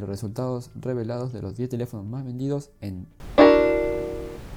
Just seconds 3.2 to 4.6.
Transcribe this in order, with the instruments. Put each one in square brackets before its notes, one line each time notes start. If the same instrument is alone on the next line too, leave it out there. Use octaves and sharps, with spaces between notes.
[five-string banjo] D4 E4 F#4 G#4 A#4